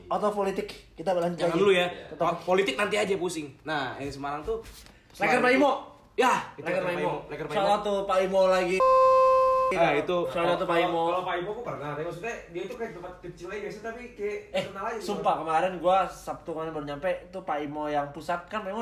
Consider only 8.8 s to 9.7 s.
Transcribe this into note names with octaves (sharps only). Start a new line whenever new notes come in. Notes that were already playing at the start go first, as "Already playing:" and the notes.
Already playing: C5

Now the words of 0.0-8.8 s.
Auto politik kita lanjut Jangan lagi. dulu ya. Tetap. Politik nanti aja pusing. Nah, ini Semarang tuh Leker Imo. Ya, itu Leker Leker Pak Pak Imo. Imo. Leker Pak Salah Imo. satu Pak Imo lagi.